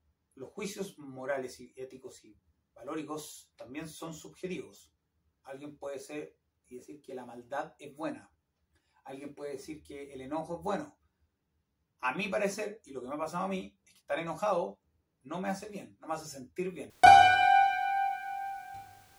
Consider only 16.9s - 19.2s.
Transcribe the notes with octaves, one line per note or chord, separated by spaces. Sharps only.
F#5 G5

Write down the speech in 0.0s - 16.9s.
los juicios morales y éticos y valóricos también son subjetivos. Alguien puede ser y decir que la maldad es buena. Alguien puede decir que el enojo es bueno. A mi parecer, y lo que me ha pasado a mí, es que estar enojado no me hace bien, no me hace sentir bien.